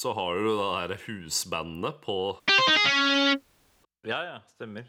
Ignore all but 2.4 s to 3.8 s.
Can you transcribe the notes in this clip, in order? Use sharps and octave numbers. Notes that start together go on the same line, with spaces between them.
G4
C5
D#4
G#4
C#4